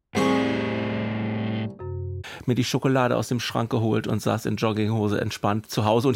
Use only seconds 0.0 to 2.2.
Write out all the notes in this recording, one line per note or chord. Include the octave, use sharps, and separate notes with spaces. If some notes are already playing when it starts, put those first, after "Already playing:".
C2 A2 C4 G#4 C5 C#6
F#2 C3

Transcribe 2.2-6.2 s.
mir die Schokolade aus dem Schrank geholt und saß in Jogginghose entspannt zu Hause und